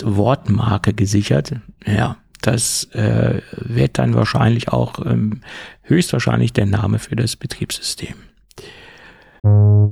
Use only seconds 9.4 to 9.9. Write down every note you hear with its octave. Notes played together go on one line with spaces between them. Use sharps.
G#2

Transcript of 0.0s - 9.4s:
Wortmarke gesichert. Ja, das äh, wird dann wahrscheinlich auch ähm, höchstwahrscheinlich der Name für das Betriebssystem.